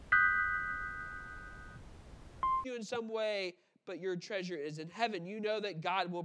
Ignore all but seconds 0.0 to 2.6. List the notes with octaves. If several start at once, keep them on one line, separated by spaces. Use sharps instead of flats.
D#6 F#6 G6 B6
C6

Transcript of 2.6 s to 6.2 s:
you in some way, but your treasure is in heaven, you know that God will